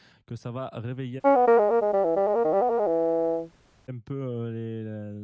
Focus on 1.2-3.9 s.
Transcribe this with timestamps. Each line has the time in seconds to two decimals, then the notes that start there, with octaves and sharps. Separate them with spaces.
1.24 C#4
1.35 B3
1.47 A#3
1.58 G#3
1.70 A#3
1.81 G#3
1.93 G3
2.04 E3
2.16 G3
2.27 G#3
2.35 A#3
2.44 D#3
2.53 G3
2.62 B3
2.70 A#3
2.79 G#3
2.87 E3